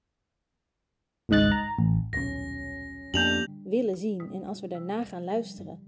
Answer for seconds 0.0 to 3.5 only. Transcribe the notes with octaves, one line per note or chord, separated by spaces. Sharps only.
G#1 C#2 G#2 D#5 F#6 A6
A#5
A1
D#1 B1 F#3 C#4 A#6
F2 A#3 B3 D4 G4 G6 F7 F#7